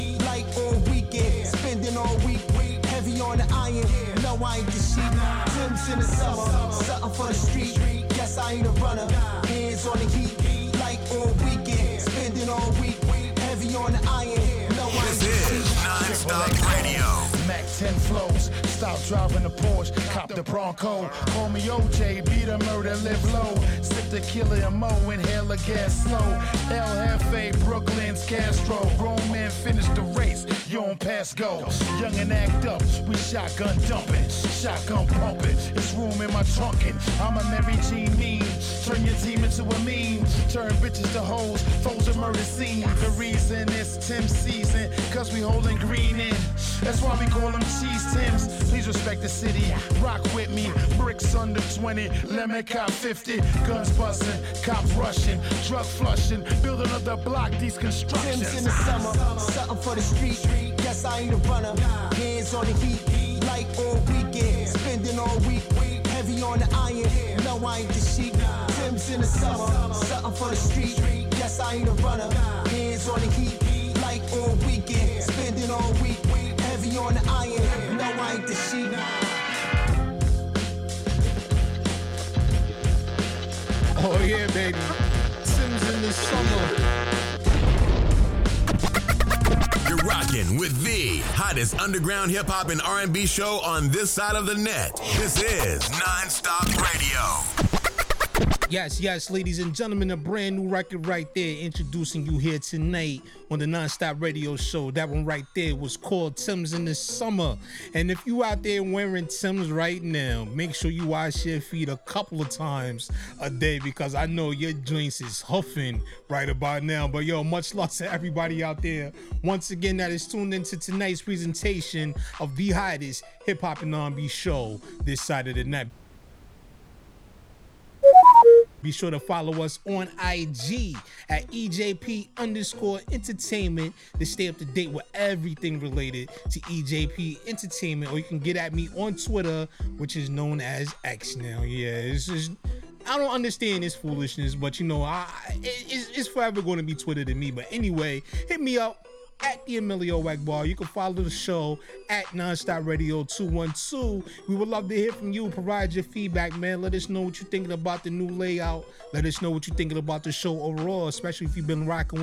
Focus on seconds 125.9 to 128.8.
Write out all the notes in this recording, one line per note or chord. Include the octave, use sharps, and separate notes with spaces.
C#5
F#5
B5
A#5
A#4